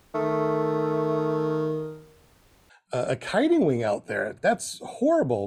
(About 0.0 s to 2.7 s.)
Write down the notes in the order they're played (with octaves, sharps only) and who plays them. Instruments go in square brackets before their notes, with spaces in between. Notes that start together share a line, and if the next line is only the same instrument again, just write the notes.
[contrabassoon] D#3 [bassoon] A3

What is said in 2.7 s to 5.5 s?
a kiting wing out there. That's horrible.